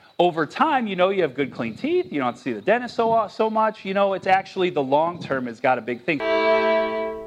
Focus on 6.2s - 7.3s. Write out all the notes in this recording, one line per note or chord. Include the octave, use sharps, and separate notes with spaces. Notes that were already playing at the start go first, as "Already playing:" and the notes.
Already playing: A3 E4 G4